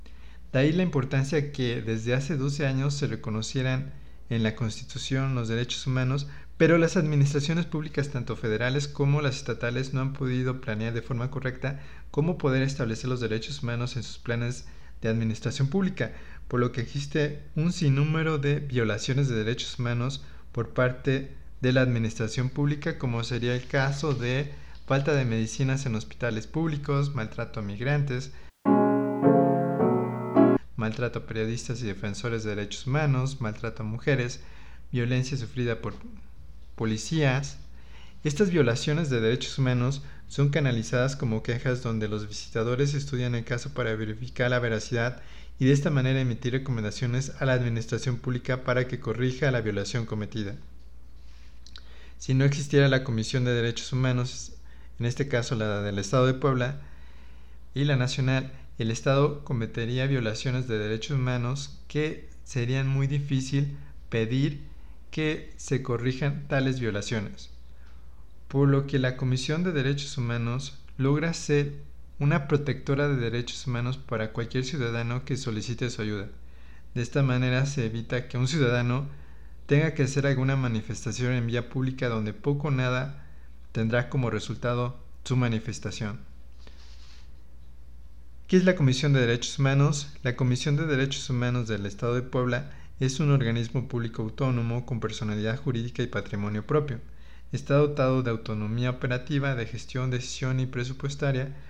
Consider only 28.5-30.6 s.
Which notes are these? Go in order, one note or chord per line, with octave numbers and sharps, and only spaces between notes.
B2 G#3 C#4
C#3 F3 A3
B2 F#3 A3
B2 G#3 C#4 E4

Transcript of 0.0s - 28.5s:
De ahí la importancia que desde hace 12 años se reconocieran en la Constitución los derechos humanos, pero las administraciones públicas, tanto federales como las estatales, no han podido planear de forma correcta cómo poder establecer los derechos humanos en sus planes de administración pública, por lo que existe un sinnúmero de violaciones de derechos humanos por parte de la administración pública, como sería el caso de falta de medicinas en hospitales públicos, maltrato a migrantes,